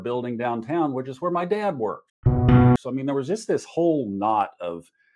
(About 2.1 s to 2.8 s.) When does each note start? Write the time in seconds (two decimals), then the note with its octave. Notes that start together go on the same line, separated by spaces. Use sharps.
2.26 B2
2.48 B2